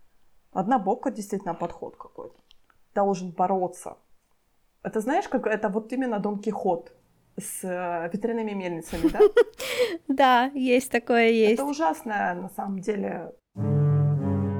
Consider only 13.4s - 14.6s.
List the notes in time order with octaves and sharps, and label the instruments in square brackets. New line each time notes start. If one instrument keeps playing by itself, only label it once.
[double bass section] G#2 D3
G#2
G2 C#3